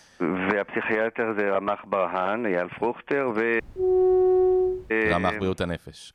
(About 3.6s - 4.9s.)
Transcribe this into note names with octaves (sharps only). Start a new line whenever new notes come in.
F#4